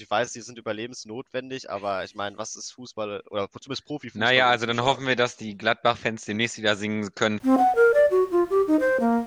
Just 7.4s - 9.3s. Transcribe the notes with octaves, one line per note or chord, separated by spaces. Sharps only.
C4
F#5
A#4
D5
F#4
F4
G4
D#4
C5
A#3